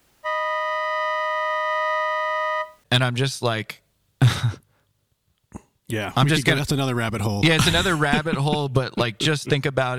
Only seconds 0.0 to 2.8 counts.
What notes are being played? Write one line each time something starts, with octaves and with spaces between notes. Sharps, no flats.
D#5 B5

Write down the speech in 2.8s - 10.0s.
And I'm just like, yeah, I'm just gonna- that's another rabbit hole. yeah, it's another rabbit hole, but like just think about